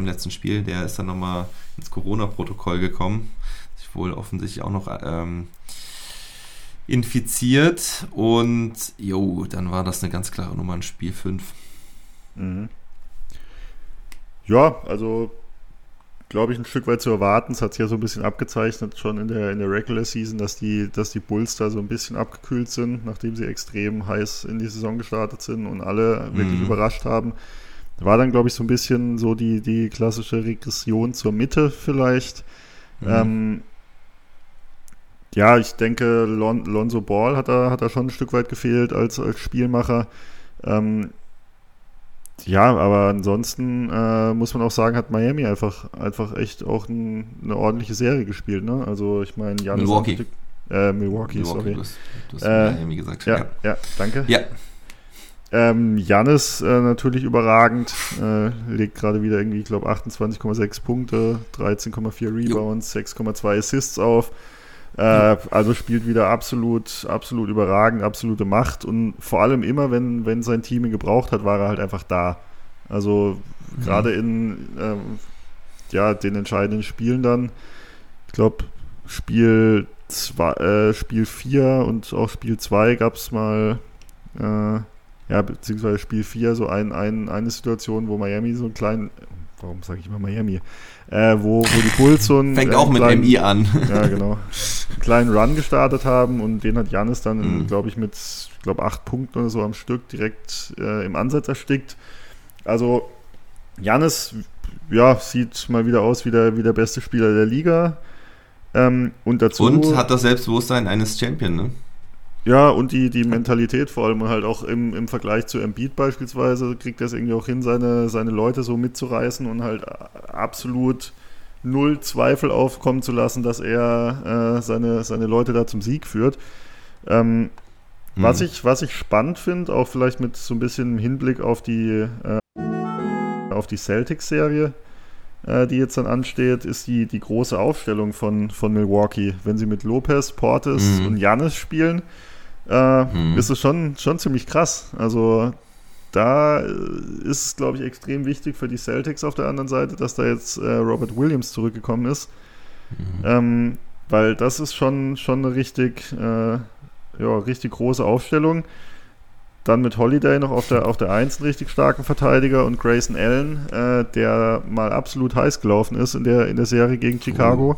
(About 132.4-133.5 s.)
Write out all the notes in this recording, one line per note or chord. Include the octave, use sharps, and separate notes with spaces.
E3 A3 E4 F#4
F#4
A4
G#3 B3 F#4 G#4 B4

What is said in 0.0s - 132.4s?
im letzten Spiel. Der ist dann nochmal ins Corona-Protokoll gekommen. Sich wohl offensichtlich auch noch ähm, infiziert. Und jo, dann war das eine ganz klare Nummer in Spiel 5. Mhm. Ja, also glaube ich, ein Stück weit zu erwarten. Es hat sich ja so ein bisschen abgezeichnet schon in der, in der Regular Season, dass die, dass die Bulls da so ein bisschen abgekühlt sind, nachdem sie extrem heiß in die Saison gestartet sind und alle wirklich Mhm. überrascht haben. War dann, glaube ich, so ein bisschen so die, die klassische Regression zur Mitte vielleicht. Mhm. Ähm, ja, ich denke, Lon Lonzo Ball hat da, hat da schon ein Stück weit gefehlt als, als Spielmacher. Ähm, ja, aber ansonsten äh, muss man auch sagen, hat Miami einfach, einfach echt auch ein, eine ordentliche Serie gespielt. Ne? Also ich meine, Milwaukee. Äh, Milwaukee, Milwaukee, sorry. Du hast, du hast Äh, Miami gesagt. Ja, ja, danke. ja. Ähm, Jannis äh, natürlich überragend, äh, legt gerade wieder irgendwie, ich glaube, 28,6 Punkte, 13,4 Rebounds, 6,2 Assists auf. Äh, also spielt wieder absolut, absolut überragend, absolute Macht und vor allem immer, wenn, wenn sein Team ihn gebraucht hat, war er halt einfach da. Also gerade in ähm, ja, den entscheidenden Spielen dann, ich glaube, Spiel 2, äh, Spiel 4 und auch Spiel 2 gab es mal äh, ja, beziehungsweise Spiel 4, so ein, ein, eine Situation, wo Miami so einen kleinen, warum sage ich immer Miami, äh, wo, wo die Bulls so einen, Fängt äh, auch mit kleinen, MI an. Ja, genau. Einen kleinen Run gestartet haben und den hat Janis dann, Mhm. glaube ich, mit, ich glaube, acht Punkten oder so am Stück direkt äh, im Ansatz erstickt. Also, Janis, ja, sieht mal wieder aus wie der, wie der beste Spieler der Liga. Ähm, und dazu. Und hat das Selbstbewusstsein eines Champion, ne? Ja, und die, die Mentalität vor allem und halt auch im, im Vergleich zu Embiid beispielsweise kriegt er es irgendwie auch hin, seine, seine Leute so mitzureißen und halt absolut null Zweifel aufkommen zu lassen, dass er äh, seine, seine Leute da zum Sieg führt. Ähm, was, Mhm. ich, was ich spannend finde, auch vielleicht mit so ein bisschen Hinblick auf die, äh,